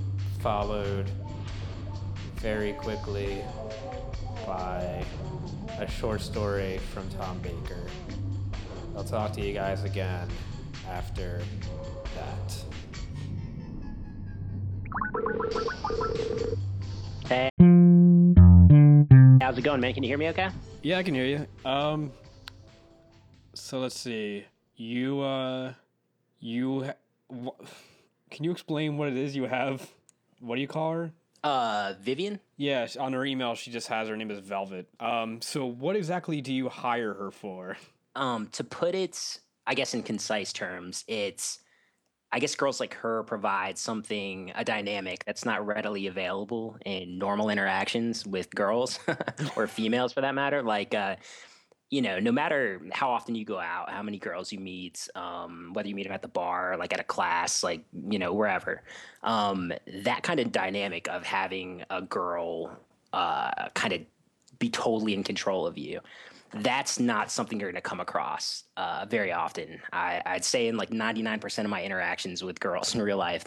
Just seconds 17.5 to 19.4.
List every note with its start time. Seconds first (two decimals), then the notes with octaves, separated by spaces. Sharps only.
17.60 F3
18.37 F2
18.70 D3
19.11 C3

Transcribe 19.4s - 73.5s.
how's it going, man? Can you hear me okay? Yeah, I can hear you. Um, so let's see. You, uh, you, ha- wh- can you explain what it is you have? What do you call her? Uh, Vivian? Yeah, on her email, she just has her name as Velvet. Um, so what exactly do you hire her for? Um, to put it, I guess in concise terms, it's I guess girls like her provide something, a dynamic that's not readily available in normal interactions with girls or females for that matter. Like, uh, you know, no matter how often you go out, how many girls you meet, um, whether you meet them at the bar, like at a class, like, you know, wherever, um, that kind of dynamic of having a girl uh, kind of be totally in control of you. That's not something you're going to come across uh, very often. I, I'd say in like 99% of my interactions with girls in real life,